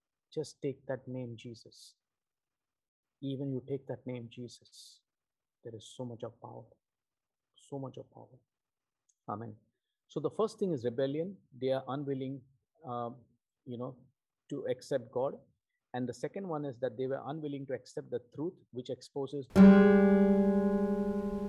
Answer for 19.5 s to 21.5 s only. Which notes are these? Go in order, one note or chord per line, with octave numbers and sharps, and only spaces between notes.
G3 G#3